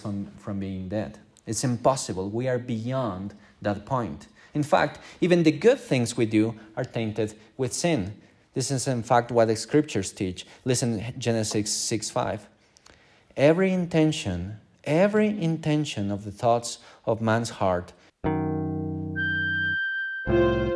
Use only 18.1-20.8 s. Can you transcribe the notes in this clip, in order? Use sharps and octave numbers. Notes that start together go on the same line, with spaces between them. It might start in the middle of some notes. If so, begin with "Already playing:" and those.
F#2 D#3
G6
C2 A2 F4 C5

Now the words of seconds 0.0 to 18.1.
from, from being dead. It's impossible. We are beyond that point. In fact, even the good things we do are tainted with sin. This is, in fact, what the scriptures teach. Listen, Genesis 6 5. Every intention, every intention of the thoughts of man's heart